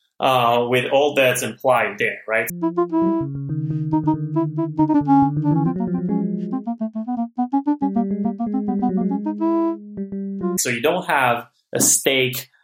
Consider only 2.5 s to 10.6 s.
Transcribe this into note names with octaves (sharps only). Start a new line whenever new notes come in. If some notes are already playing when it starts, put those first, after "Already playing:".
Already playing: F3
E4
F4
E4
F#3
G3
C#3
C#3
D#3
D#3
D#3 D#4
D3 D#4
D#3
E4
E4
D3 D#4
D#4
D4
D3
C#4
D3
D#3
D4
E3
C#4
F3 C4
F#3
A#3
F3
C4
F#3
G#3 C#4
C4
A#3
A3
A3
B3
A#3
B3
C#4
D4
G3 C#4
G3 A#3
G#3
G3 A#3
A#3
G#3
C4
G3 B3
G3
B3
F#3
A#3
G#3
C#4
D#4
E4
G3
G3
F#3 F4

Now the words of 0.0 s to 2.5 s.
uh, with all that's implied there, right?